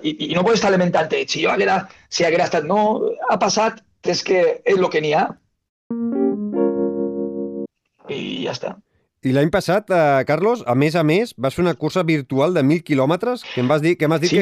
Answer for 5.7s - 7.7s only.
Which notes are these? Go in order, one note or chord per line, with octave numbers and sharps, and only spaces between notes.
A#3
C#4 G4
G#3
C#4 F4 A#4 C#5